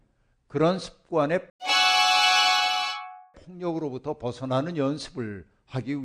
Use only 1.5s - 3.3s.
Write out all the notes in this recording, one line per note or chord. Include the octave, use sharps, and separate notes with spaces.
F#5 G#5 C#6 D6 E6 F#6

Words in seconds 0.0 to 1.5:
그런 습관의